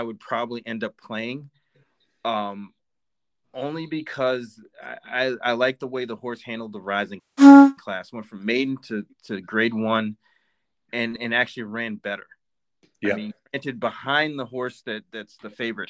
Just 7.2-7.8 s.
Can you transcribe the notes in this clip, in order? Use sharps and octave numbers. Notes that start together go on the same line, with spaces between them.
C#4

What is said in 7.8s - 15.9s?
class. Went from maiden to, to grade one and, and actually ran better. Yeah. I mean, entered behind the horse that that's the favorite